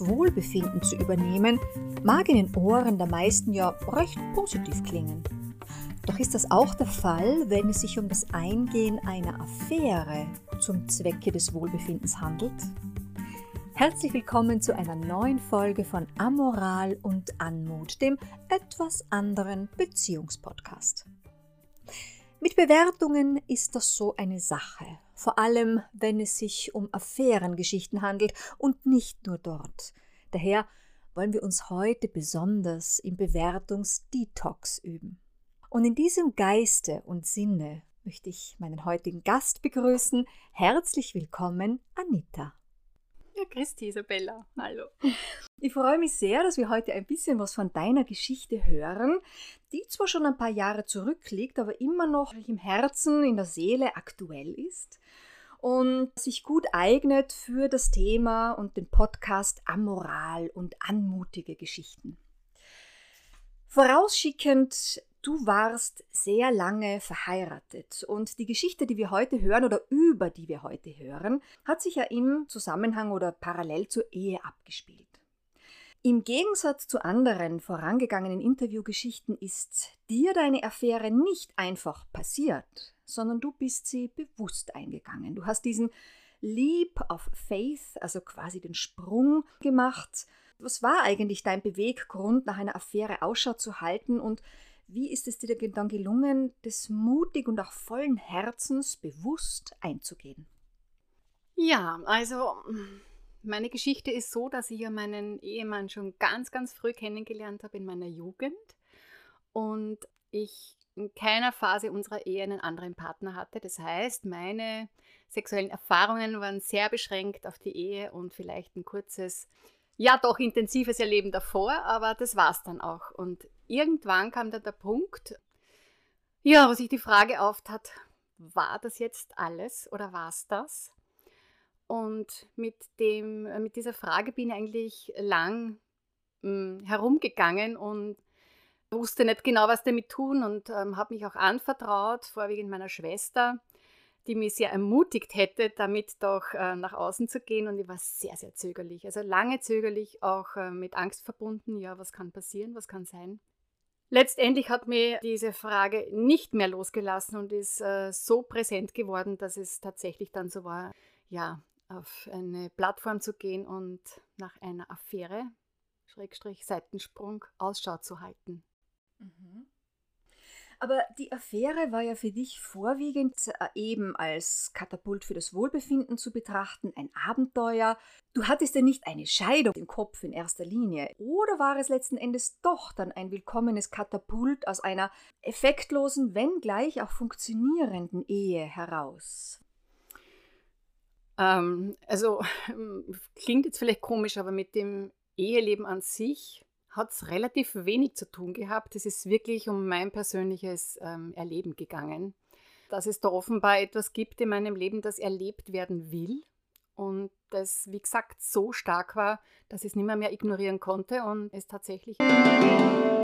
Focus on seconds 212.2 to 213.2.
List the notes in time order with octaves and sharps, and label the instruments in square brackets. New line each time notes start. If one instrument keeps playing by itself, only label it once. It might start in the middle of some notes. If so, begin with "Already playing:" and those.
Already playing: [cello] C4 [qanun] D4
[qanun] B3
A3
G3
A3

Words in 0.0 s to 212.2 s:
Wohlbefinden zu übernehmen, mag in den Ohren der meisten ja recht positiv klingen. Doch ist das auch der Fall, wenn es sich um das Eingehen einer Affäre zum Zwecke des Wohlbefindens handelt? Herzlich willkommen zu einer neuen Folge von Amoral und Anmut, dem etwas anderen Beziehungspodcast. Mit Bewertungen ist das so eine Sache vor allem wenn es sich um Affärengeschichten handelt und nicht nur dort. Daher wollen wir uns heute besonders im Bewertungsdetox üben. Und in diesem Geiste und Sinne möchte ich meinen heutigen Gast begrüßen. Herzlich willkommen, Anita. Ja, Christi Isabella. Hallo. Ich freue mich sehr, dass wir heute ein bisschen was von deiner Geschichte hören, die zwar schon ein paar Jahre zurückliegt, aber immer noch im Herzen, in der Seele aktuell ist und sich gut eignet für das Thema und den Podcast Amoral und anmutige Geschichten. Vorausschickend Du warst sehr lange verheiratet und die Geschichte, die wir heute hören oder über die wir heute hören, hat sich ja im Zusammenhang oder parallel zur Ehe abgespielt. Im Gegensatz zu anderen vorangegangenen Interviewgeschichten ist dir deine Affäre nicht einfach passiert, sondern du bist sie bewusst eingegangen. Du hast diesen Leap of Faith, also quasi den Sprung gemacht. Was war eigentlich dein Beweggrund, nach einer Affäre Ausschau zu halten und wie ist es dir dann gelungen, das mutig und auch vollen Herzens bewusst einzugehen? Ja, also meine Geschichte ist so, dass ich ja meinen Ehemann schon ganz, ganz früh kennengelernt habe in meiner Jugend und ich in keiner Phase unserer Ehe einen anderen Partner hatte. Das heißt, meine sexuellen Erfahrungen waren sehr beschränkt auf die Ehe und vielleicht ein kurzes, ja doch intensives Erleben davor, aber das war es dann auch. Und irgendwann kam dann der Punkt, ja, wo sich die Frage auftat, war das jetzt alles oder war es das? Und mit, dem, mit dieser Frage bin ich eigentlich lang mh, hm, herumgegangen und wusste nicht genau, was damit tun und ähm, habe mich auch anvertraut, vorwiegend meiner Schwester, die mich sehr ermutigt hätte, damit doch äh, nach außen zu gehen. Und ich war sehr, sehr zögerlich. Also lange zögerlich, auch äh, mit Angst verbunden. Ja, was kann passieren? Was kann sein? Letztendlich hat mir diese Frage nicht mehr losgelassen und ist äh, so präsent geworden, dass es tatsächlich dann so war, ja, auf eine Plattform zu gehen und nach einer Affäre, Schrägstrich Seitensprung, Ausschau zu halten. Mhm. Aber die Affäre war ja für dich vorwiegend äh, eben als Katapult für das Wohlbefinden zu betrachten, ein Abenteuer. Du hattest ja nicht eine Scheidung im Kopf in erster Linie. Oder war es letzten Endes doch dann ein willkommenes Katapult aus einer effektlosen, wenn gleich auch funktionierenden Ehe heraus? Ähm, also klingt jetzt vielleicht komisch, aber mit dem Eheleben an sich hat es relativ wenig zu tun gehabt. Es ist wirklich um mein persönliches ähm, Erleben gegangen. dass es da offenbar etwas gibt in meinem Leben, das erlebt werden will und das, wie gesagt, so stark war, dass ich es nicht mehr, mehr ignorieren konnte und es tatsächlich